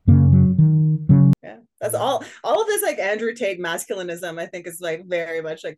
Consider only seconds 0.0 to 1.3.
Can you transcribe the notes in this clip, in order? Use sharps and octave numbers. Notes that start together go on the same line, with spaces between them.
F#2 C#3 A#3
F#3
D#3
C#3 F#3